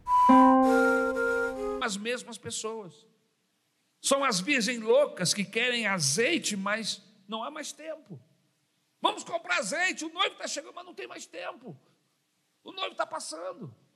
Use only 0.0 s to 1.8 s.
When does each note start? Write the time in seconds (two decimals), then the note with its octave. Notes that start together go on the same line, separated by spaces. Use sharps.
0.08 B5
0.29 C4
0.64 A#4
1.14 A#4
1.57 G#4